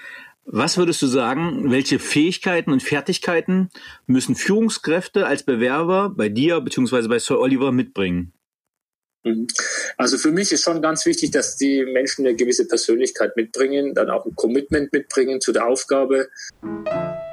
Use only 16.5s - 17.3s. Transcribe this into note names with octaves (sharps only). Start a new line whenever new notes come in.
A2 E3 G#3
D#5
F2 D3 F3 E5